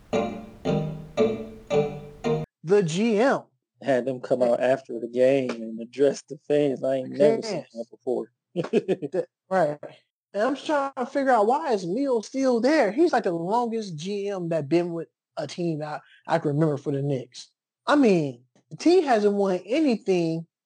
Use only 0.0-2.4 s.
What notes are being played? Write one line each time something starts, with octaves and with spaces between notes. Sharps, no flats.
A2 G3 D4 F4
F2 D#3 G3
A#2 A3 D4
D3 G3 D4
D#3 A#3 F4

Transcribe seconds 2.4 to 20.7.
the GM had them come out after the game and address the fans. I ain't never seen that before. right. And I'm trying to figure out why is Neil still there? He's like the longest GM that been with a team I, I can remember for the Knicks. I mean, the team hasn't won anything